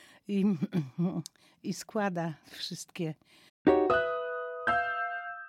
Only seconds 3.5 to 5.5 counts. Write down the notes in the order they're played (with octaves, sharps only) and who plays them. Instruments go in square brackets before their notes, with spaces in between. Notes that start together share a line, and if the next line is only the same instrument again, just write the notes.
[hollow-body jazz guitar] D#4 G4 C#5 [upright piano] F#4
[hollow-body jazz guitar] B4 E5 [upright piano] D#6 F#6
[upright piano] F5 E6 G6